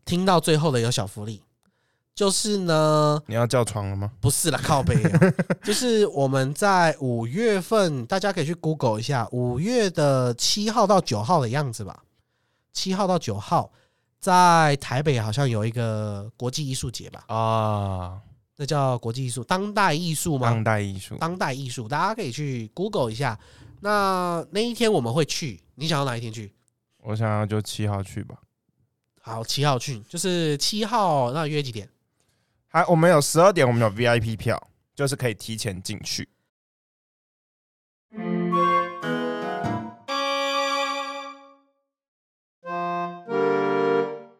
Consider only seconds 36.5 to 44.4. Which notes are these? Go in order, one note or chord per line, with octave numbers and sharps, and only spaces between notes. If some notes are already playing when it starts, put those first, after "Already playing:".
F3 A3
F4 C5 C#6
E3 G#3 B3
F#3 F5
A2 G3 A#3 D4 E4
C#4 D6
F3 C5
D3 G3 A#3 A#4